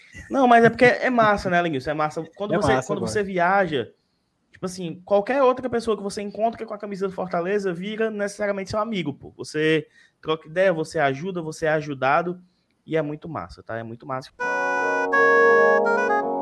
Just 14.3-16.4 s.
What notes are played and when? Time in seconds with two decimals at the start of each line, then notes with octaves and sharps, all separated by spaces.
14.40 B2 F#3 C#4 B4
14.76 D#3 F#3 C#4
15.13 G#2 D#3 F#3 A#3 C#5
15.49 C#3 G#3 D#4
15.84 F#2 C#3 F#3 C#4 A#4
15.97 B4
16.09 G#4
16.21 C#3 F#3 B3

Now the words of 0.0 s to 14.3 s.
Não, mas é porque é massa, né, Lenilson? É massa. Quando, É você, massa, quando você viaja, tipo assim, qualquer outra pessoa que você encontra com a camisa do Fortaleza vira necessariamente seu amigo, pô. Você troca ideia, você ajuda, você é ajudado. E é muito massa, tá? É muito massa.